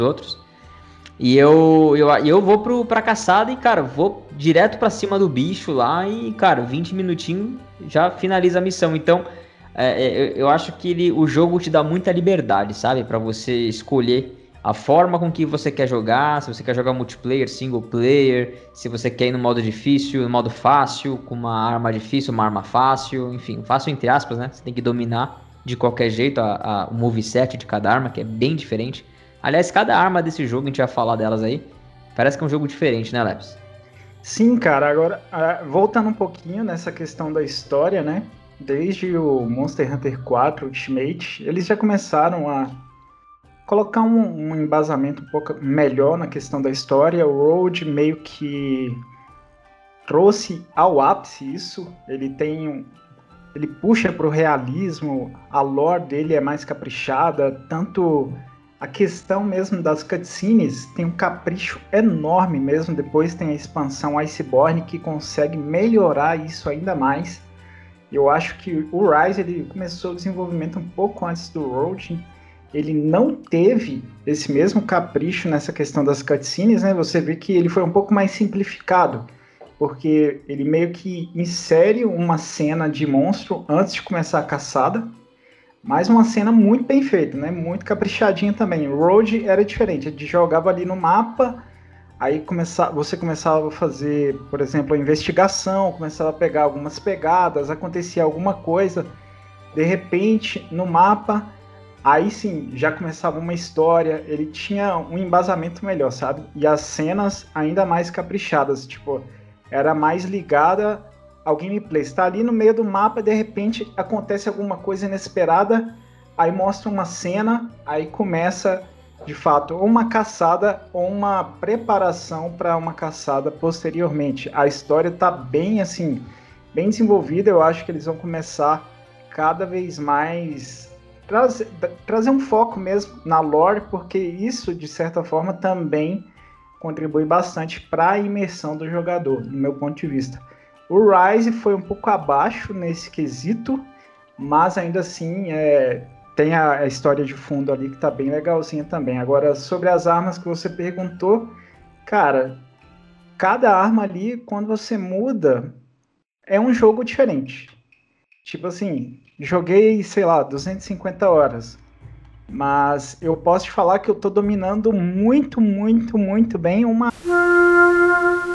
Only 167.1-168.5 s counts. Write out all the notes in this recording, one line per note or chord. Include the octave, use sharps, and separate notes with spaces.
F4